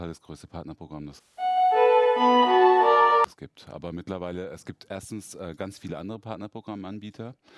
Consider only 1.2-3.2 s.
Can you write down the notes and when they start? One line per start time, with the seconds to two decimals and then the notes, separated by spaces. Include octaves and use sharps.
1.39 F#5
1.71 A4 B4
2.17 B3 B5
2.48 F#4 A5
2.82 A#4 D5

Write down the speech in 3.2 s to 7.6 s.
es gibt. Aber mittlerweile, es gibt erstens äh, ganz viele andere Partnerprogrammanbieter,